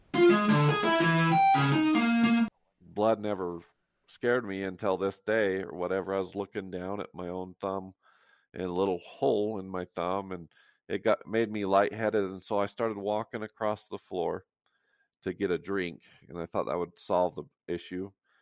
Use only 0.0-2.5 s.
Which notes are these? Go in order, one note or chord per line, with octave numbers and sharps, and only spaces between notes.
F4
G#3
D3
G#4
E4
E3
G5
C#3
D#4
A#3
A#3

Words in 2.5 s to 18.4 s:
blood never scared me until this day or whatever. I was looking down at my own thumb and a little hole in my thumb and it got made me lightheaded and so I started walking across the floor to get a drink, and I thought that would solve the issue.